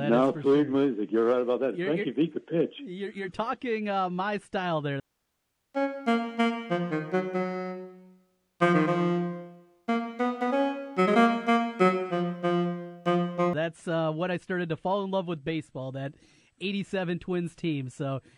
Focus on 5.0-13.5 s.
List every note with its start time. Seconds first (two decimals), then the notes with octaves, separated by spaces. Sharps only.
5.76 C#4
6.07 A#3
6.39 A#3
6.70 F3
6.91 D#3
7.13 F#3
7.34 F#3
8.61 F3
8.74 D#3
8.87 F3
9.89 A#3
10.20 B3
10.41 B3
10.52 C#4
10.98 F#3
11.07 G#3
11.16 A#3
11.47 A#3
11.80 F#3
12.11 F3
12.43 F3
13.06 F3
13.38 F3